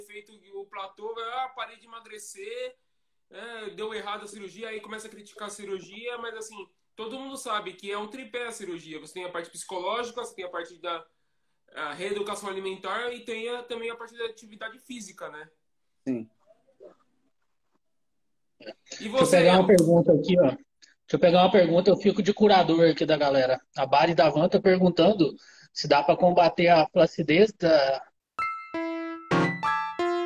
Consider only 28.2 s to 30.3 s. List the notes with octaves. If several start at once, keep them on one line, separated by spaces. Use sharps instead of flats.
E6 C7
E4
C3 D#3 F3 C#4 C#6
B6
A5 D6 E6 G#6
F4